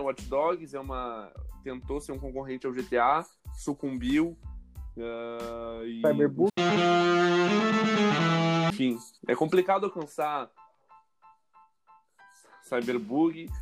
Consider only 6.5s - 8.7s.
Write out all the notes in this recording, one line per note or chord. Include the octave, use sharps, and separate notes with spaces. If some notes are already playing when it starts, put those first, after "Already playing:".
F3
G#3
F3
G#3
A3
A3
A3
G#3
D3
E3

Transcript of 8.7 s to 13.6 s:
enfim, é complicado alcançar Cyberbug.